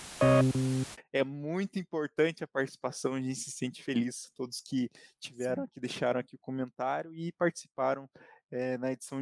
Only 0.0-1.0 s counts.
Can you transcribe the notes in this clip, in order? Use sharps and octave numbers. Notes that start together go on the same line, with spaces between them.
C3 C#5 D#5
C3